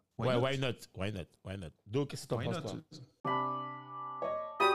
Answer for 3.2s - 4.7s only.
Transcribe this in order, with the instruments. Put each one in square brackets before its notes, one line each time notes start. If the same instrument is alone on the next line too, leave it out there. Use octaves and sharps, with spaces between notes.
[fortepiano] C3 [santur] D4 G#5 B5
[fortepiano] C#5 D#5
[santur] C#4 F#4 G5 [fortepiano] G4 D5 B5 [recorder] D#6